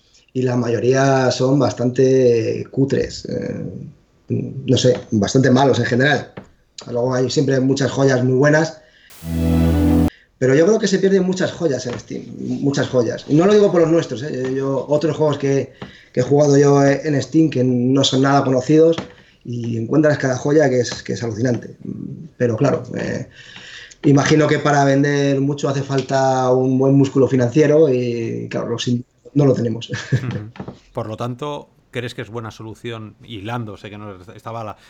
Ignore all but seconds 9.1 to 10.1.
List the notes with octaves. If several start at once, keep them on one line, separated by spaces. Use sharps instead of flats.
E2 E3 B3 D4 B4 E5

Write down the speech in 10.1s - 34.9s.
pero yo creo que se pierden muchas joyas en Steam, muchas joyas. Y no lo digo por los nuestros, ¿eh? yo, otros juegos que, he jugado yo en Steam que no son nada conocidos y encuentras cada joya que es, que es alucinante. Pero claro, eh, imagino que para vender mucho hace falta un buen músculo financiero y claro, no lo tenemos. Por lo tanto, ¿Crees que es buena solución? Hilando, sé que no estaba la...